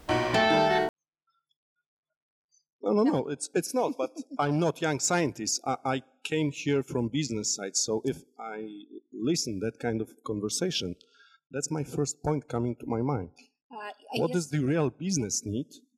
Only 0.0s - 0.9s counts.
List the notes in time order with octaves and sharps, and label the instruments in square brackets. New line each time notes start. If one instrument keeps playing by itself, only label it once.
[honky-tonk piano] B1 A#2 F#4 [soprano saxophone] D#4
[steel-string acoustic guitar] A3 [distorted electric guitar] A4 [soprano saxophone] G5
[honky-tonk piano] D#3 G3
[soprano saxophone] F#4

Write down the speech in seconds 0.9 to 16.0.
No, no, no, it's, it's not, but I'm not young scientist. I, I came here from business side, so if I listen that kind of conversation, that's my first point coming to my mind. Uh, What does the real business need